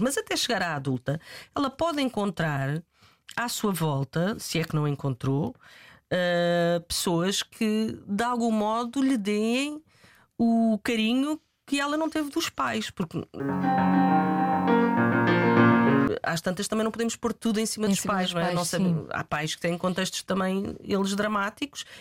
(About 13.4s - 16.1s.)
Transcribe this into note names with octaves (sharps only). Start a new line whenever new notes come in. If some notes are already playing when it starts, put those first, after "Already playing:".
Already playing: C#3
F#2
C4
F#2
C4
D#3
D#3
C4
F#2
A#3
A#3
A#2
A#2
F3
A#3
A#2
A#2
C#3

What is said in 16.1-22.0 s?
às tantas também não podemos pôr tudo em cima em dos cima pais, dos não é? Pais, não há pais que têm contextos também eles dramáticos